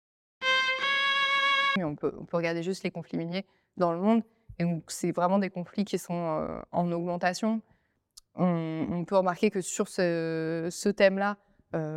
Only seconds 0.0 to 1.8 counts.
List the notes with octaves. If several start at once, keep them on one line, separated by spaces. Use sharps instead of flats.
C5
C#5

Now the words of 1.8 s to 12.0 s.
Mais on peut, regarder juste les conflits miniers dans le monde. Et donc, c'est vraiment des conflits qui sont en augmentation. On, peut remarquer que sur ce thème-là,